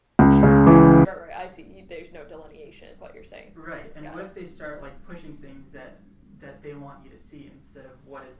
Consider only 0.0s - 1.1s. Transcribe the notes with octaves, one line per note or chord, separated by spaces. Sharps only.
C#2
C#3
E3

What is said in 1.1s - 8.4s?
right, right. I see. There's no delineation, is what you're saying. Right, and Got what it. if they start like pushing things that that they want you to see instead of what is